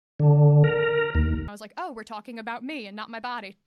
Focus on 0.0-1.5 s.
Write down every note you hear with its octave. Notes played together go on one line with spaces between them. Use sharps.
D3
A#4
D#2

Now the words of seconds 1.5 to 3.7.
I was like, "Oh, we're talking about me and not my body.